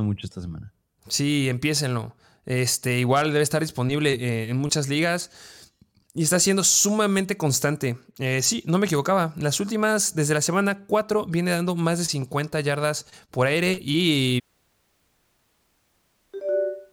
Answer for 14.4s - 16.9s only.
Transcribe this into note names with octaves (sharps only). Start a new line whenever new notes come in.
G4
D5
F#4